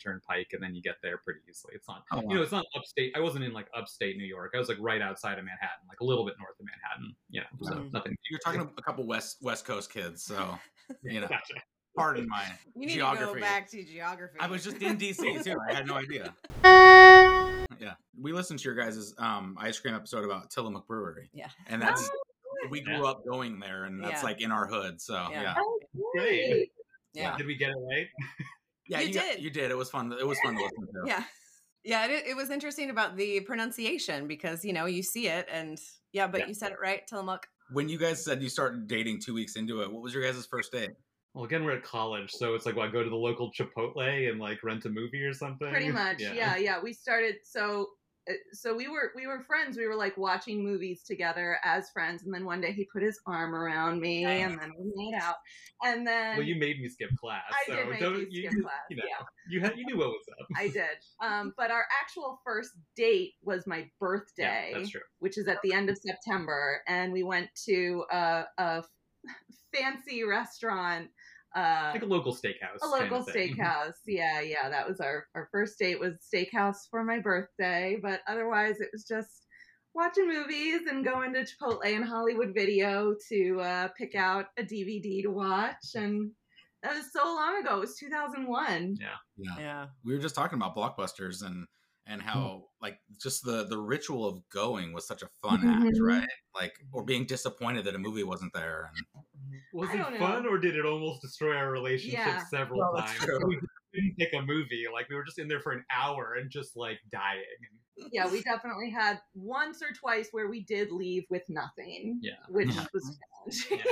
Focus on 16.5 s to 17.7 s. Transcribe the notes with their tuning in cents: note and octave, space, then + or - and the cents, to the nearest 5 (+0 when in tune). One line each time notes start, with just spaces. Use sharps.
F#4 +15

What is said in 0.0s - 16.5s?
Turnpike, and then you get there pretty easily. It's not, Oh, you know, it's not upstate. I wasn't in like upstate New York. I was like right outside of Manhattan, like a little bit north of Manhattan. You know, so Mhm. nothing. You're talking to a couple west West Coast kids, so you know. Gotcha. Pardon my You need geography. to go back to geography. I was just in DC too. I had no idea.